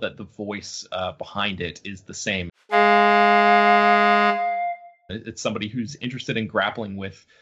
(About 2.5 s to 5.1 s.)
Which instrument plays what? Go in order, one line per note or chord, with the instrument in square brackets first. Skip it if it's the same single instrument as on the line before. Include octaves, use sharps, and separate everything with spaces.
[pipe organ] G#3 [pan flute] F5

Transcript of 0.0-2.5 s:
that the voice uh, behind it is the same.